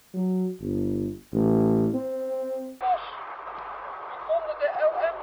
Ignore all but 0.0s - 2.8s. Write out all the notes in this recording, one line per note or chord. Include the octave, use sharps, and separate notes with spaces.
F#3
G1
A1
C4